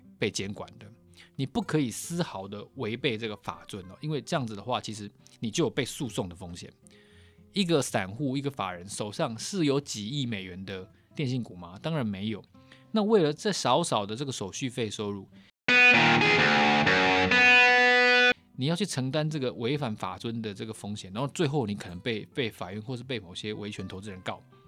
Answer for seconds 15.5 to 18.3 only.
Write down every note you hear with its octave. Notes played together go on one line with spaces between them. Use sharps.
B3
A#2 D#3
E2 G#4
D2
F#2
B3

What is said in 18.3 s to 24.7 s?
你要去承担这个违反法遵的这个风险，然后最后你可能被被法院或是被某些维权投资人告，